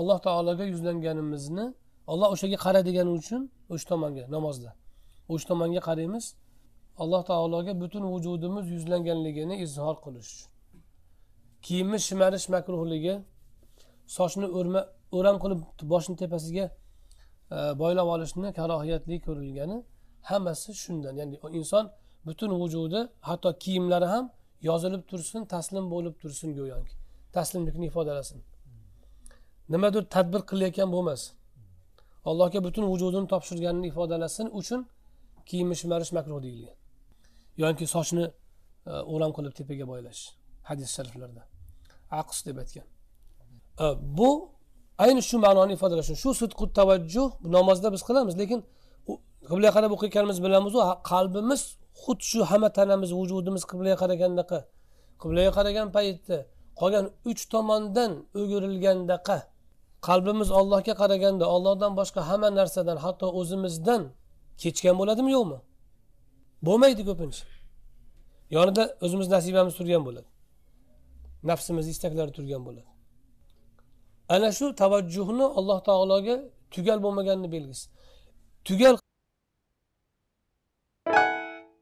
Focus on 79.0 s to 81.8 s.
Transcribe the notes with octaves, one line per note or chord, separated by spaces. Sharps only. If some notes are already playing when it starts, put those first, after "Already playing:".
E4 A4 F#5 G#5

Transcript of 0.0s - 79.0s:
alloh taologa yuzlanganimizni olloh o'shaga qara degani uchun o'sha tomonga namozda. O'sha tomonga qaraymiz. Alloh taologa butun vujudimiz yuzlanganligini izhor qilish kiyimni shimarish makruhligi sochni o'rma o'ram qilib boshni tepasiga boylab olishni karohiyatli ko'rilgani hammasi shundan. Ya'ni inson butun vujudi hatto kiyimlari ham yozilib tursin taslim bo'lib tursin go'yoki. Taslimlikni ifodalasin. Nimadir tadbir qilayotgan bo'lmasin allohga butun vujudini topshirganini ifodalasin uchun kiyimni shimarish makruh deyilgan. Yoki sochni e, o'ram qilib tepaga boylash. Hadis shariflarda. Aqs deb aytgan. E, bu ayni shu ma'noni ifodalash shu sidqu tavajjuh namozda biz qilamiz lekin qiblaga qarab o'qiyotganimiz bilamizu qalbimiz xuddi shu hamma tanamiz vujudimiz qiblaga qaragandaqa qiblaga qaragan paytda qolgan uch tomondan o'girilgandaqa qalbimiz ollohga qaraganda ollohdan boshqa hamma narsadan hatto o'zimizdan kechgan bo'ladimi yo'qmi? Bo'lmaydi ko'pincha. Yonida o'zimiz nasibamiz turgan bo'ladi. Nafsimiz istaklari turgan bo'ladi. Ana shu tavajjuhni alloh taologa tugal bo'lmaganini belgisi. Tugal